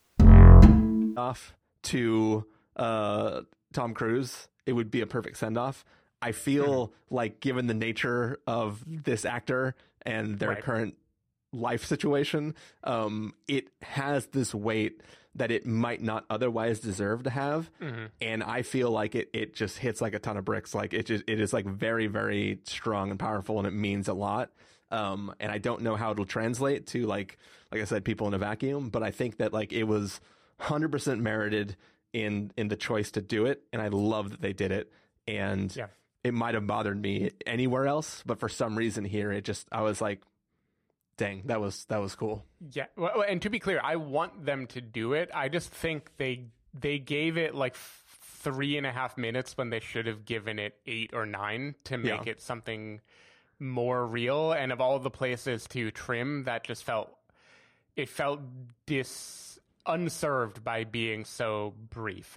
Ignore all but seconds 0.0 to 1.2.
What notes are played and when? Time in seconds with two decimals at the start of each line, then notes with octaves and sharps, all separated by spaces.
0.20 F1
0.62 A3 E4